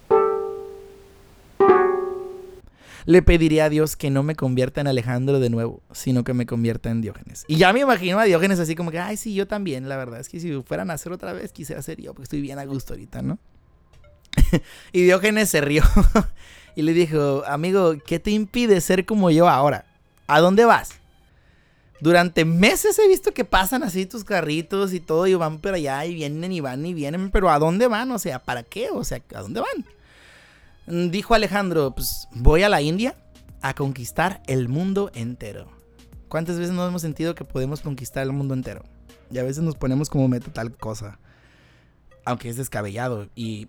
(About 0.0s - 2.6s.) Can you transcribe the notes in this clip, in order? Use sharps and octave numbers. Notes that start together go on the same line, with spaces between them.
G4 A4
G4
F#4 G#4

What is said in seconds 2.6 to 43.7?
le pediría a Dios que no me convierta en Alejandro de nuevo, sino que me convierta en Diógenes. Y ya me imagino a Diógenes así como que, ay, sí, yo también, la verdad es que si fueran a hacer otra vez, quisiera ser yo, porque estoy bien a gusto ahorita, ¿no? y Diógenes se rió y le dijo, amigo, ¿qué te impide ser como yo ahora? ¿A dónde vas? Durante meses he visto que pasan así tus carritos y todo y van por allá y vienen y van y vienen, pero ¿a dónde van? O sea, ¿para qué? O sea, ¿a dónde van? Dijo Alejandro, pues voy a la India a conquistar el mundo entero. ¿Cuántas veces nos hemos sentido que podemos conquistar el mundo entero? Y a veces nos ponemos como meta tal cosa. Aunque es descabellado. Y